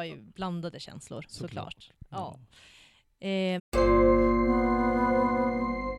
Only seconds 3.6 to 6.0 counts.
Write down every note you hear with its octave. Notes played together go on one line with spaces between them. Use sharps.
G1 A#2 C5 C7
B3